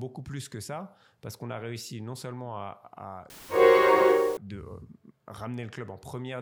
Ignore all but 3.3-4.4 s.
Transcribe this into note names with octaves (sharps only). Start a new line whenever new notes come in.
D#4 F#4 G4 A#4 C5 C#5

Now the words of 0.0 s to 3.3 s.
beaucoup plus que ça, parce qu'on a réussi non seulement à,